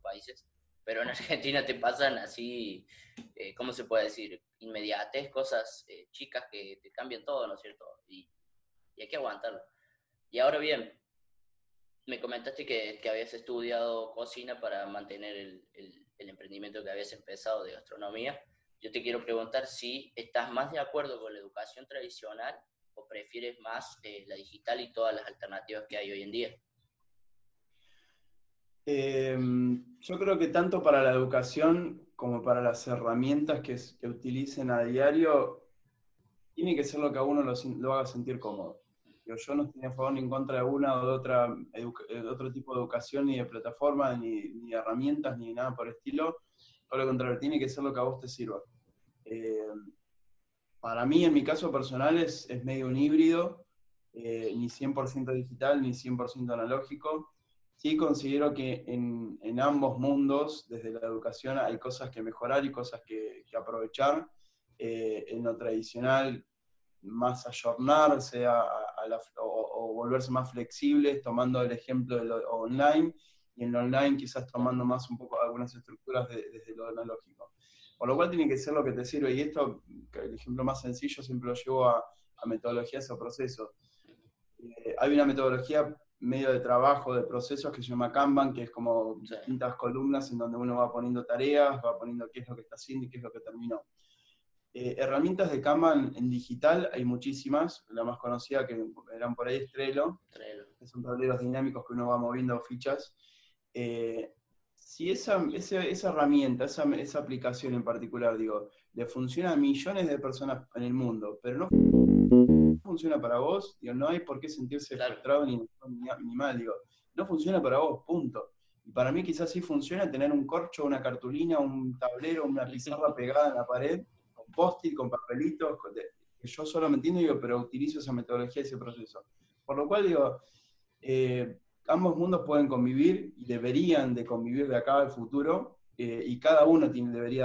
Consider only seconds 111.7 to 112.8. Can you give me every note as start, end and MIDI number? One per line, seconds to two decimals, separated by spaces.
111.71 111.88 28
111.92 112.05 35
112.06 112.25 31
112.31 112.42 47
112.48 112.70 39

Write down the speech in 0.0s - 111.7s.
países, pero en Argentina te pasan así, eh, ¿cómo se puede decir? Inmediates, cosas eh, chicas que te cambian todo, ¿no es cierto? Y, hay que aguantarlo. Y ahora bien, me comentaste que, habías estudiado cocina para mantener el, emprendimiento que habías empezado de gastronomía. Yo te quiero preguntar si estás más de acuerdo con la educación tradicional o prefieres más eh, la digital y todas las alternativas que hay hoy en día. Eh, yo creo que tanto para la educación como para las herramientas que, utilicen a diario, tiene que ser lo que a uno lo, haga sentir cómodo. Yo, no estoy a favor ni en contra de una o de otra otro tipo de educación, ni de plataforma, ni, ni, herramientas, ni nada por el estilo. Todo lo contrario, tiene que ser lo que a vos te sirva. Eh, para mí, en mi caso personal, es, es medio un híbrido, eh, ni 100% digital, ni 100% analógico sí considero que en, ambos mundos, desde la educación, hay cosas que mejorar y cosas que, aprovechar. Eh, en lo tradicional, más ayornarse a, o, volverse más flexibles, tomando el ejemplo de lo online, y en lo online quizás tomando más un poco algunas estructuras desde lo analógico. Por lo cual tiene que ser lo que te sirve, y esto, el ejemplo más sencillo, siempre lo llevo a, metodologías o procesos. Eh, hay una metodología medio de trabajo, de procesos que se llama Kanban, que es como distintas columnas en donde uno va poniendo tareas, va poniendo qué es lo que está haciendo y qué es lo que terminó. Eh, herramientas de Kanban en digital hay muchísimas, la más conocida que eran por ahí es Trello, que son tableros dinámicos que uno va moviendo fichas. Eh, si esa, esa, herramienta, esa, esa, aplicación en particular, digo, le funciona a millones de personas en el mundo, pero no